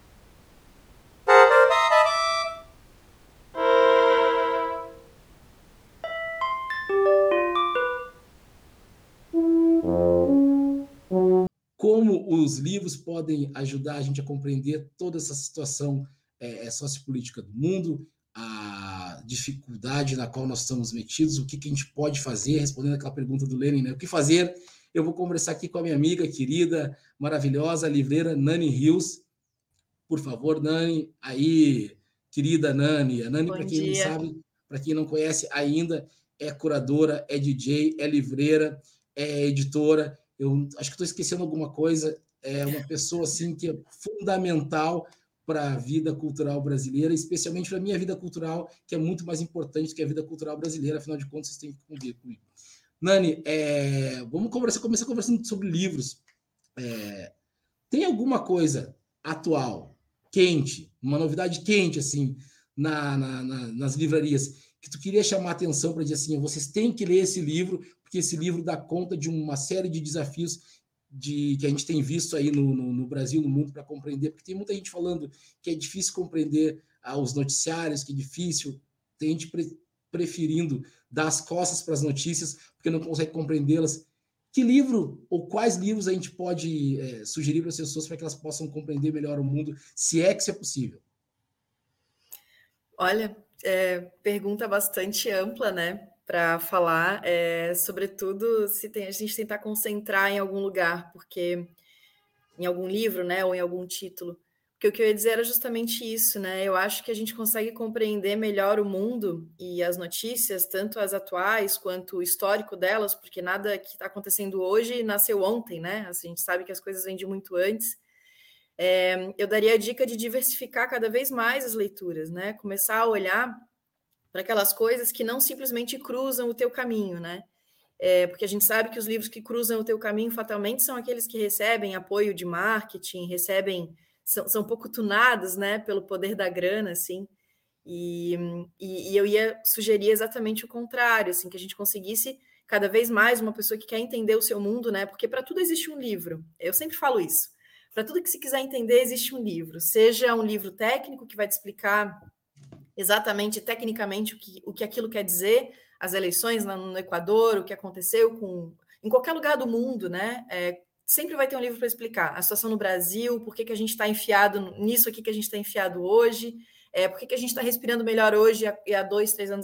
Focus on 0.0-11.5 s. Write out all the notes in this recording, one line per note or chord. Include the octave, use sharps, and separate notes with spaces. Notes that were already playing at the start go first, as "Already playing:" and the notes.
G#4 A#4 C5 F#5 A5 A#5
A#4 C5 D5
E5 A#5 C6 D#6
D#5 E5 A5 B5
E5 D6
E4 A#4 C5
E5
C6
A6
G4
D5
F4
D6
B4
E4
F2
C#4
F#3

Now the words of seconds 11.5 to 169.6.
como os livros podem ajudar a gente a compreender toda essa situação é, é, sociopolítica do mundo, a dificuldade na qual nós estamos metidos, o que, que a gente pode fazer, respondendo aquela pergunta do Lenin, né? O que fazer? Eu vou conversar aqui com a minha amiga querida, maravilhosa, livreira Nani Rios. Por favor, Nani, aí, querida Nani. A Nani, para quem dia. não sabe, para quem não conhece ainda, é curadora, é DJ, é livreira, é editora. Eu acho que estou esquecendo alguma coisa. É uma pessoa assim que é fundamental para a vida cultural brasileira, especialmente para a minha vida cultural, que é muito mais importante que a vida cultural brasileira, afinal de contas, vocês têm que conviver comigo. Nani, é, vamos conversar, começar conversando sobre livros. É, tem alguma coisa atual, quente, uma novidade quente, assim, na, na, na, nas livrarias, que tu queria chamar a atenção para dizer assim, vocês têm que ler esse livro, porque esse livro dá conta de uma série de desafios de, que a gente tem visto aí no, no, no Brasil, no mundo, para compreender, porque tem muita gente falando que é difícil compreender ah, os noticiários, que é difícil, tem gente preferindo dar as costas para as notícias, porque não consegue compreendê-las. Que livro ou quais livros a gente pode é, sugerir para as pessoas para que elas possam compreender melhor o mundo, se é que isso é possível? Olha, é, pergunta bastante ampla, né? Para falar, é, sobretudo se tem, a gente tentar concentrar em algum lugar, porque em algum livro, né, ou em algum título. Porque o que eu ia dizer era justamente isso, né? Eu acho que a gente consegue compreender melhor o mundo e as notícias, tanto as atuais quanto o histórico delas, porque nada que está acontecendo hoje nasceu ontem, né? a gente sabe que as coisas vêm de muito antes. É, eu daria a dica de diversificar cada vez mais as leituras, né? Começar a olhar para aquelas coisas que não simplesmente cruzam o teu caminho, né? É, porque a gente sabe que os livros que cruzam o teu caminho fatalmente são aqueles que recebem apoio de marketing, recebem são, são pouco tunados, né, pelo poder da grana, assim. E, e, e eu ia sugerir exatamente o contrário, assim, que a gente conseguisse cada vez mais uma pessoa que quer entender o seu mundo, né? Porque para tudo existe um livro. Eu sempre falo isso. Para tudo que se quiser entender, existe um livro. Seja um livro técnico que vai te explicar exatamente, tecnicamente, o que, o que aquilo quer dizer, as eleições no Equador, o que aconteceu com. Em qualquer lugar do mundo, né? É, sempre vai ter um livro para explicar a situação no Brasil, por que, que a gente está enfiado nisso aqui que a gente está enfiado hoje, é, por que, que a gente está respirando melhor hoje e há dois, três anos